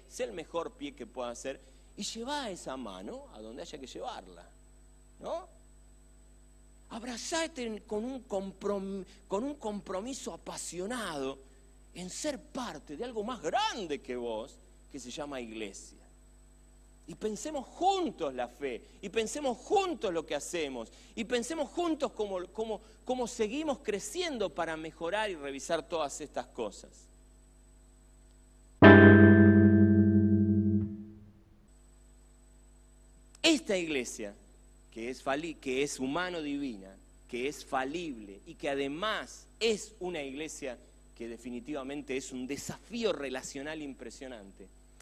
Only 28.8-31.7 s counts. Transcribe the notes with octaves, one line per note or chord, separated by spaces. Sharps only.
G2 G3 G#3 E4 G6 A6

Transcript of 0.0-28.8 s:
Sé el mejor pie que puedas ser y lleva esa mano a donde haya que llevarla. ¿No? Abrazate con un, compromiso apasionado en ser parte de algo más grande que vos, que se llama iglesia. Y pensemos juntos la fe, y pensemos juntos lo que hacemos, y pensemos juntos cómo seguimos creciendo para mejorar y revisar todas estas cosas.